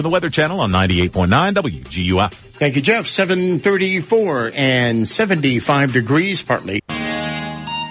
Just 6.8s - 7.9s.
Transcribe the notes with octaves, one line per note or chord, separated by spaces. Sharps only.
D#2 G#3
A#5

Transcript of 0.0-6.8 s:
the Weather Channel on 98.9 WGUF. Thank you, Jeff. 734 and 75 degrees, partly